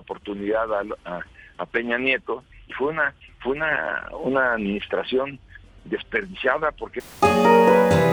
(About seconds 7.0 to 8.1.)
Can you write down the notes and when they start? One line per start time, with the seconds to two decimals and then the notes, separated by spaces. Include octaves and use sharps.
7.22 F#3 A#3 D4 F#4 G#4
7.45 A#4
7.67 B4
7.91 C3 E3 G3 B4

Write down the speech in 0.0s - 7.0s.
oportunidad a, a, Peña Nieto, y fue una, fue una, una administración desperdiciada porque